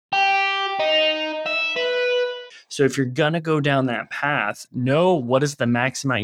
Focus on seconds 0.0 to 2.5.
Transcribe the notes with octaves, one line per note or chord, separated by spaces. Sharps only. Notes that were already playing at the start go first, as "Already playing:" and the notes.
G4
D#4
E5
B4